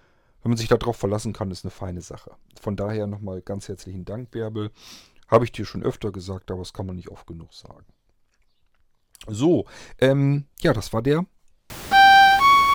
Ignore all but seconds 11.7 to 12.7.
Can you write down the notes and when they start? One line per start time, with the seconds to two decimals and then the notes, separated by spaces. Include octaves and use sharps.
11.92 G5
12.41 C#6